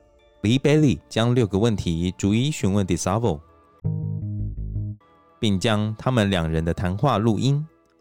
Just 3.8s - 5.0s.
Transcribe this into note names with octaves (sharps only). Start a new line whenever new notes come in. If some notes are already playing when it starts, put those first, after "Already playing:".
G#2 D#3
G#2
G#2
G#1
G#1
G#2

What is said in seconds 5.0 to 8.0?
并将他们两人的谈话录音。